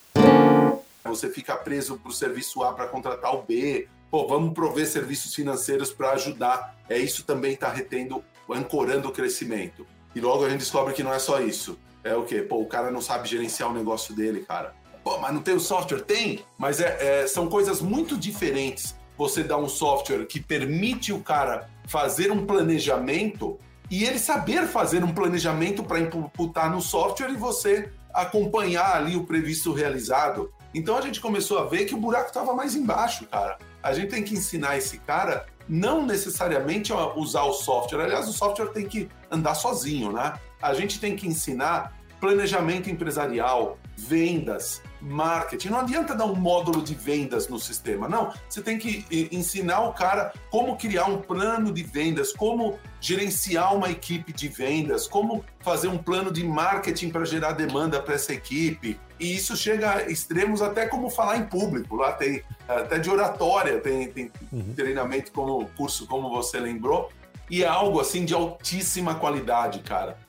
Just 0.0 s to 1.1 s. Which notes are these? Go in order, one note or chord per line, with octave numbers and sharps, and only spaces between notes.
D3 F3 A#3 C#4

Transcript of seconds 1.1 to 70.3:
Você fica preso para o serviço A para contratar o B. Pô, vamos prover serviços financeiros para ajudar. É isso também está retendo, ancorando o crescimento. E logo a gente descobre que não é só isso. É o quê? Pô, o cara não sabe gerenciar o negócio dele, cara. Pô, mas não tem o software? Tem, mas é, é, são coisas muito diferentes. Você dá um software que permite o cara fazer um planejamento e ele saber fazer um planejamento para imputar no software e você acompanhar ali o previsto realizado. Então a gente começou a ver que o buraco estava mais embaixo, cara. A gente tem que ensinar esse cara não necessariamente a usar o software. Aliás, o software tem que andar sozinho, né? a gente tem que ensinar planejamento empresarial, vendas, marketing. Não adianta dar um módulo de vendas no sistema, não. Você tem que ensinar o cara como criar um plano de vendas, como gerenciar uma equipe de vendas, como fazer um plano de marketing para gerar demanda para essa equipe. E isso chega a extremos até como falar em público. Lá tem até de oratória, tem, tem uhum. treinamento como curso, como você lembrou. E é algo assim de altíssima qualidade, cara.